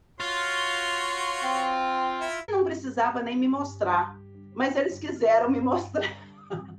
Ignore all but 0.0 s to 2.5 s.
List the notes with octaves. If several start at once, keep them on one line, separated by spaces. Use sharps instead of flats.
F4 F#4 C#5 C6
C4
E4 E5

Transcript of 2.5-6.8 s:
não precisava nem me mostrar, mas eles quiseram me mostrar.